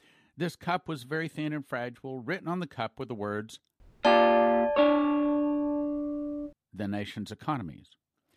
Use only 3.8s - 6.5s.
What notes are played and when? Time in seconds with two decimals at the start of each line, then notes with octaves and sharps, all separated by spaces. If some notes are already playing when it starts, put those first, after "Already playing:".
4.05 A#2 F4 G4 D5 A5
4.76 D4 C#5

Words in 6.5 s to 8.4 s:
The nation's economies.